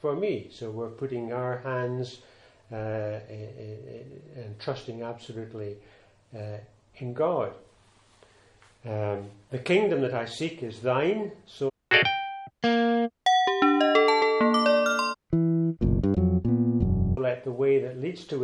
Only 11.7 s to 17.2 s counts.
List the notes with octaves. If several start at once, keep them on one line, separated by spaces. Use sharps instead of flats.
F#4 G#4 A4 D5 D#5 F5
G5
A#3
F#5
G4
D4
D#5
A4
A5
A4
A#3
D6
D5
F6
C6
E3
F#1 B1 A#2
G2
F2 F#3
A#2 B3
E1 F#2